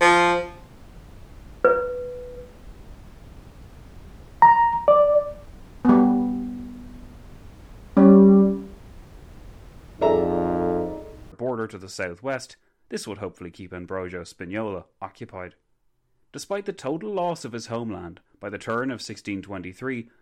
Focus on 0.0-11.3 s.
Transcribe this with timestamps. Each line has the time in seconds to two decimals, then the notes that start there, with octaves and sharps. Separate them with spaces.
0.01 F3
1.65 B4
4.42 A#5
4.88 D5
5.85 G3 B3
7.97 G3 C#4
10.01 F2 D#4 G#4 A4 D5 E5 A#5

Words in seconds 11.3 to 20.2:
border to the southwest. This would hopefully keep Ambrogio Spinola occupied. Despite the total loss of his homeland, by the turn of 1623,